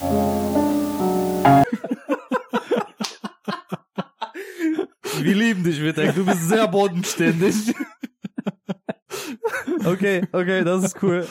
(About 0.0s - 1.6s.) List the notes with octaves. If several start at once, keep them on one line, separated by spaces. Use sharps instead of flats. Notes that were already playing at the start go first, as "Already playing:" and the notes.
Already playing: F2 C#3 C#5 F5
G#3
D4
F#3
C#3 F5 G#5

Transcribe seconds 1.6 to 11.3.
Wir lieben dich, Wittek. Du bist sehr bodenständig. okay, okay, das ist cool.